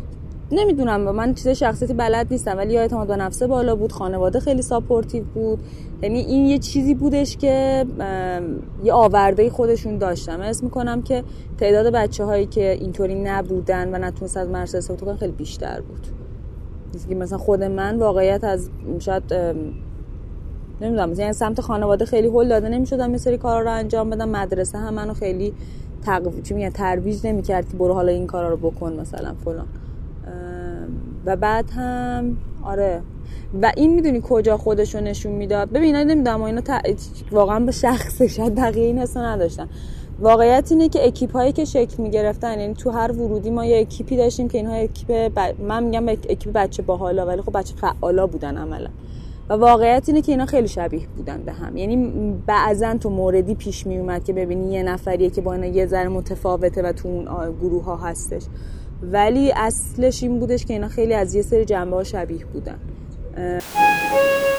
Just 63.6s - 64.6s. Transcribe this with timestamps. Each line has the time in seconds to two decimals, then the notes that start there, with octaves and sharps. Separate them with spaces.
63.76 G#5
64.13 C#5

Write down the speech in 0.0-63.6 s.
نمی‌دونم من چیز شخصیتی بلد نیستم ولی یا اعتماد به نفسه بالا بود خانواده خیلی supportive بود. یعنی این یه چیزی بودش که یه آورده خودشون داشتن. اسم می‌کنم که تعداد بچه هایی که اینطوری نبودن و نتونست از مدرسه استفاده خیلی بیشتر بود. مثلا خود من واقعیت از شاید نمی‌دونم یعنی سمت خانواده خیلی هل داده نمی‌شدم یه سری کارا رو انجام بدم. مدرسه هم منو خیلی تقو... ترویج نمی‌کرد که برو حالا این کارا رو بکن مثلا فلان. و بعد هم آره. و این می‌دونی کجا خودشو نشون می‌داد؟ ببین نمی‌دونم اینا واقعا به شخص شاید بقیه این حسو نداشتن. واقعیت اینه که اکیپ هایی که شکل می‌گرفتن یعنی تو هر ورودی ما یه اکیپی داشتیم که اینها اکیپ من میگم اکیپ بچه باحالا ولی خب بچه فعالا بودن عملا. و واقعیت اینه که اینا خیلی شبیه بودن به هم. یعنی بعضا تو موردی پیش می اومد که ببینی یه نفریه که با اینا یه ذره متفاوته و تو اون گروه ها هستش. ولی اصلش این بودش که اینا خیلی از یه سری جنبه ها شبیه بودن.